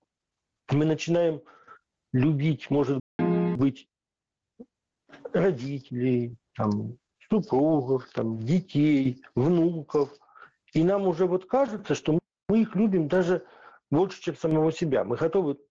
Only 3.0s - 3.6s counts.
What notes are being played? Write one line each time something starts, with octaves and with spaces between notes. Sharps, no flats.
F3 G#3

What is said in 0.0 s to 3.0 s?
мы начинаем любить, может